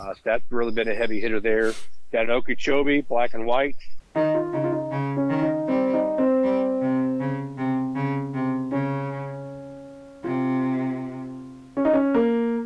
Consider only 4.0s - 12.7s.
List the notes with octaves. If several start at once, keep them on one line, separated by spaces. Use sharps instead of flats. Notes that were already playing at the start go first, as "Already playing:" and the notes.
D#3 D#4
F4
C#3 D#4
F4
D#4
C#3
C#4
D#3
D#4
G3 C4
D#4
C4
G3
C3
C#3
C3
C#3
C3
C#3 C#4
C3 F4
C#4
D#4
C#4
A#3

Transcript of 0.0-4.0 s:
uh, so that's really been a heavy hitter there. Got an Okeechobee, black and white,